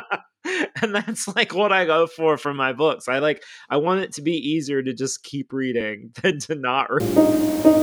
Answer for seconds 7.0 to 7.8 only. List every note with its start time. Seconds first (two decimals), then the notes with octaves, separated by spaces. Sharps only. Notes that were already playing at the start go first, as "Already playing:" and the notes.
Already playing: A#1 A2 G3 F4
7.16 D#4
7.65 D#4